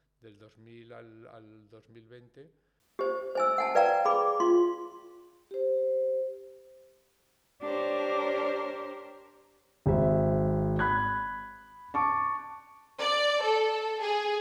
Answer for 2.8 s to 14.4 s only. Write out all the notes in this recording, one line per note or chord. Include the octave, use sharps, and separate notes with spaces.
G4 C5
C5 G#5 E6
F#5 G#5 A5
B4 D5 F5 G5 A#5
G#4 B5 D6
F4 C6
G4 C5
D4 G4 A#4 C5 C#5
G#1 G#3 C4 E5
B5 F#6 G#6
A5 C#6 D6
D5
A4
G#4